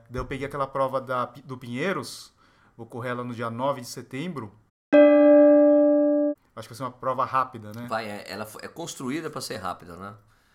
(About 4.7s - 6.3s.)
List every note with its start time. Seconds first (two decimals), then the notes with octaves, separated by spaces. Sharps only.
4.93 D4 D5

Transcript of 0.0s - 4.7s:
Daí eu peguei aquela prova da, do Pinheiros, vou correr ela no dia 9 de setembro.